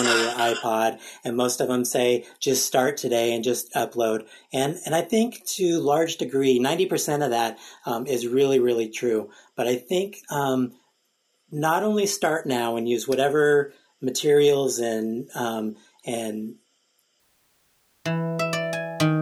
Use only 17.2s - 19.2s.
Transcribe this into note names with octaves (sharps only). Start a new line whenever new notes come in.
E3
E5
D5
G#5
D#3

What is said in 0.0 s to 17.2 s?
or your iPod. And most of them say just start today and just upload. And and I think to large degree, ninety percent of that um, is really really true. But I think um, not only start now and use whatever materials and um, and